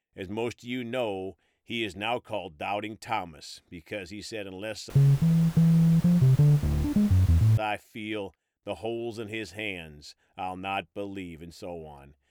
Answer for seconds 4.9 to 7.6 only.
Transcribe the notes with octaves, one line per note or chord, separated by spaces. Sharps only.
C#3
E3
E3
F3
C3
D3
D1
D4
G#3
F#2
E2
A2